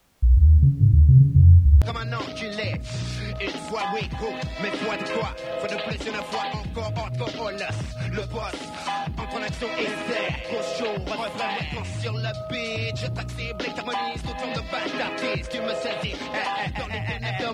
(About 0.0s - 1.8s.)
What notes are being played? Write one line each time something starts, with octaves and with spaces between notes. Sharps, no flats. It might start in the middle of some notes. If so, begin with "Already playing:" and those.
B1
D#2
C#3
G#2
D#2
C3
C#3
F2
C#2